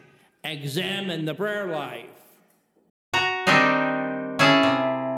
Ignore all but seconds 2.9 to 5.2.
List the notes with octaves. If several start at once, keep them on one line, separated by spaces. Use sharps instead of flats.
F#4 A#5
D#3 G3 C4 D4 D#4
C#4 E4 G#4 A5
C3